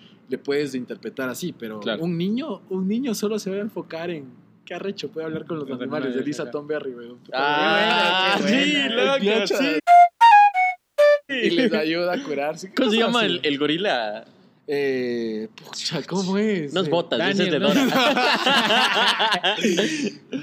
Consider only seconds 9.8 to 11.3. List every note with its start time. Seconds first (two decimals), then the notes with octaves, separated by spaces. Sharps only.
9.87 F5
10.20 A#5
10.31 G#5
10.54 F#5
10.98 D5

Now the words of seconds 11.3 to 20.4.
Y les ayuda a curarse. ¿Cómo se llama el gorila? Eh, pucha, ¿cómo es? Unas Eh, botas, es de Daniel, ¿no? Dora.